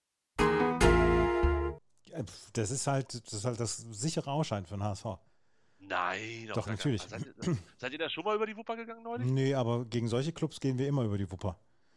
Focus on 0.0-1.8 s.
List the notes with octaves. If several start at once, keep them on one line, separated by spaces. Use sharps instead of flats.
D#2 E3 A#3 G#4 C6
B3
A1 E2 F4 G#4 A#4 E5
D2